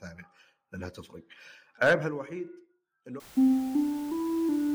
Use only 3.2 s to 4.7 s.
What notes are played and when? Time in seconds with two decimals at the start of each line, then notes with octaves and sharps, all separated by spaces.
3.37 C4
3.75 D4
4.11 E4
4.49 D4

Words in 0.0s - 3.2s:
ثانية لأنها تفرق. عيبها الوحيد إنه